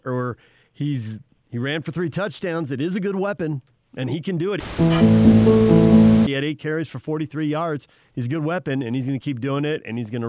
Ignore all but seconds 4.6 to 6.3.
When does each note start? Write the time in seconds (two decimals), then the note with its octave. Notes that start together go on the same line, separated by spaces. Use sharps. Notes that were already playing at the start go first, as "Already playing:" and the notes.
4.79 E3
5.01 A2
5.24 A1
5.46 A3
5.69 E3
5.92 A2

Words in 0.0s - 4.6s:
Or he's he ran for three touchdowns. It is a good weapon, and he can do it.